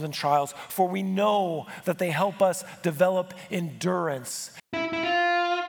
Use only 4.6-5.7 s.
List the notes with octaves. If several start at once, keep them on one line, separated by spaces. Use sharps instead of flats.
E4
E4
F4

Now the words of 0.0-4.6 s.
and trials, for we know that they help us develop endurance.